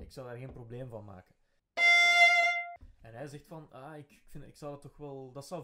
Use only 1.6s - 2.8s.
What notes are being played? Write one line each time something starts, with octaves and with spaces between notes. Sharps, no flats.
F5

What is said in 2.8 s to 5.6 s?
En hij zegt van, ah, ik, ik vind, ik zou dat toch wel, dat zou